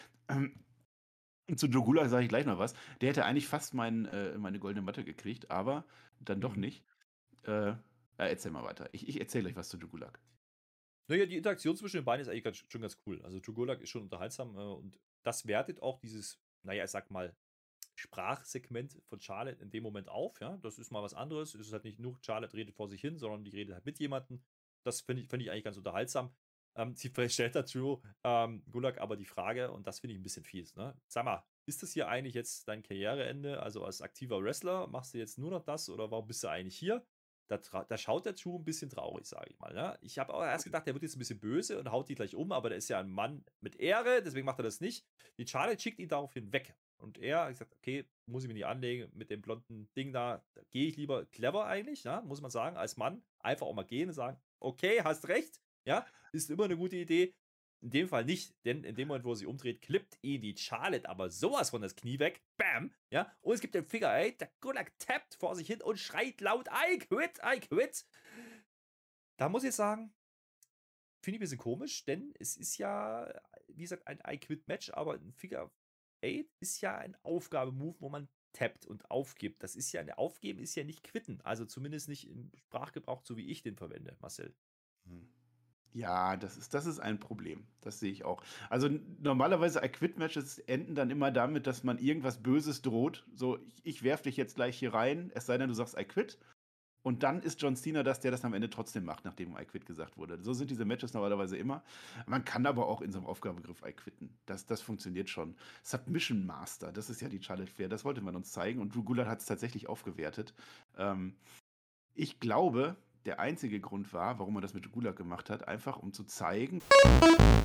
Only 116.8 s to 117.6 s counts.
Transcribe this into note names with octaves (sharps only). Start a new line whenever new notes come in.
C#5
B1
E4
A1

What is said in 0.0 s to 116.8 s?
Ähm, zu Jogula sage ich gleich noch was. Der hätte eigentlich fast mein, äh, meine goldene Matte gekriegt, aber dann doch mhm. nicht. Äh, erzähl mal weiter. Ich, ich erzähle gleich was zu Jugulak. Naja, die Interaktion zwischen den beiden ist eigentlich ganz, schon ganz cool. Also Jugulak ist schon unterhaltsam äh, und das wertet auch dieses, naja, ich sag mal, Sprachsegment von Charlotte in dem Moment auf. Ja, das ist mal was anderes. Es ist halt nicht nur Charlotte redet vor sich hin, sondern die redet halt mit jemandem. Das finde ich, find ich eigentlich ganz unterhaltsam. Ähm, sie stellt dazu ähm, Gulak aber die Frage, und das finde ich ein bisschen fies, ne? Sag mal, ist das hier eigentlich jetzt dein Karriereende? Also als aktiver Wrestler machst du jetzt nur noch das oder warum bist du eigentlich hier? Da, da schaut der Drew ein bisschen traurig, sage ich mal. Ne? Ich habe auch erst gedacht, der wird jetzt ein bisschen böse und haut die gleich um, aber der ist ja ein Mann mit Ehre, deswegen macht er das nicht. Die Charlotte schickt ihn daraufhin weg. Und er gesagt, okay, muss ich mir nicht anlegen mit dem blonden Ding da, da gehe ich lieber clever eigentlich, ja, muss man sagen, als Mann. Einfach auch mal gehen und sagen, okay, hast recht, ja, ist immer eine gute Idee. In dem Fall nicht, denn in dem Moment, wo sich umdreht, klippt ihn die Charlotte aber sowas von das Knie weg. Bam! Ja, und es gibt den Figure 8, der Gulag tappt vor sich hin und schreit laut: I quit, I quit. Da muss ich sagen, finde ich ein bisschen komisch, denn es ist ja, wie gesagt, ein I quit Match, aber ein Figure 8 ist ja ein Aufgabemove, wo man tappt und aufgibt. Das ist ja, ein Aufgeben ist ja nicht quitten. Also zumindest nicht im Sprachgebrauch, so wie ich den verwende, Marcel. Hm. Ja, das ist, das ist ein Problem. Das sehe ich auch. Also normalerweise I-Quit-Matches enden dann immer damit, dass man irgendwas Böses droht. So, ich, ich werf dich jetzt gleich hier rein, es sei denn, du sagst I-Quit. Und dann ist John Cena das, der das am Ende trotzdem macht, nachdem I-Quit gesagt wurde. So sind diese Matches normalerweise immer. Man kann aber auch in so einem Aufgabegriff I-Quitten. Das, das funktioniert schon. Submission Master, das ist ja die Charlotte Fair, das wollte man uns zeigen. Und Drew Gulak hat es tatsächlich aufgewertet. Ähm, ich glaube, der einzige Grund war, warum er das mit Gulag gemacht hat, einfach um zu zeigen,